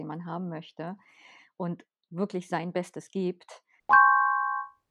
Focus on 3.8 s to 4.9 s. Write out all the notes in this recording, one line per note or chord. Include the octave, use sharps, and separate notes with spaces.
G#5 C6 C#6 G6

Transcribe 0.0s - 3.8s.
den man haben möchte und wirklich sein Bestes gibt